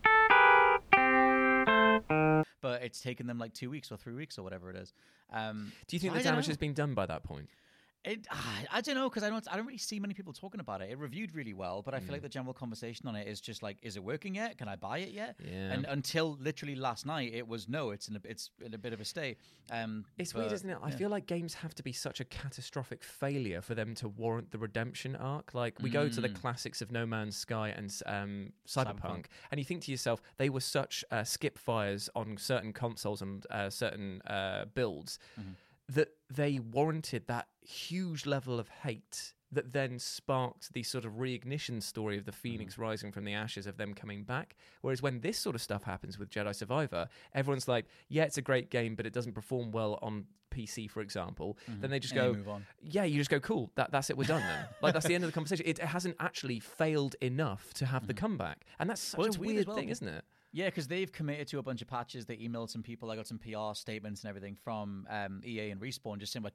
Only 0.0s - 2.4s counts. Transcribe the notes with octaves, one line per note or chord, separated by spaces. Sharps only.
A4
G4 G#4 A#4 B4
C4 G4
A3 C5
D#3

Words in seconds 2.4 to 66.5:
But it's taken them like two weeks or three weeks or whatever it is. Um, Do you think so the damage has been done by that point? It, ah, I don't know because I don't. I don't really see many people talking about it. It reviewed really well, but I Mm. feel like the general conversation on it is just like, is it working yet? Can I buy it yet? Yeah. And until literally last night, it was no. It's in a, it's in a bit of a state. Um, It's but, weird, isn't it? I yeah. feel like games have to be such a catastrophic failure for them to warrant the redemption arc. Like we go to the classics of No Man's Sky and um, Cyberpunk, Cyberpunk. and you think to yourself, they were such uh, skip fires on certain consoles and uh, certain uh, builds that they warranted that huge level of hate. That then sparked the sort of reignition story of the Phoenix rising from the ashes of them coming back. Whereas when this sort of stuff happens with Jedi Survivor, everyone's like, yeah, it's a great game, but it doesn't perform well on PC, for example. Then they just And go, yeah, you just go, cool, that, that's it, we're done then. like, that's the end of the conversation. It hasn't actually failed enough to have the comeback. And that's such Well, a weird, weird well. thing, isn't it? Yeah, because they've committed to a bunch of patches. They emailed some people. I got some PR statements and everything from um, EA and Respawn, just saying like